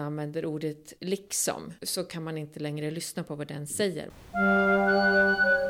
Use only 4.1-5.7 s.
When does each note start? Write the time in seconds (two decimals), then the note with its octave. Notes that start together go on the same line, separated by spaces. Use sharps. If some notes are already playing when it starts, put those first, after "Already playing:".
4.34 G3 F5
4.87 F#6
5.43 C#5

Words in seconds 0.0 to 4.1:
använder ordet liksom så kan man inte längre lyssna på vad den säger.